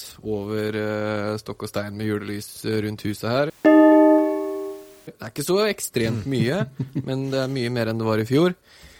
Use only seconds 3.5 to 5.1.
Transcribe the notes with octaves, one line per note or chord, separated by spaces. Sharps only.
D#4 G4 D#5
G4
G4